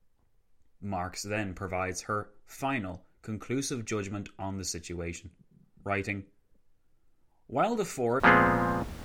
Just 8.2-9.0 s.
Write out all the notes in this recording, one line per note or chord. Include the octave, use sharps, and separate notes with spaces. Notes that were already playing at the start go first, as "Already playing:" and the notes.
A#2 F3 G#3 B3 C4 G#4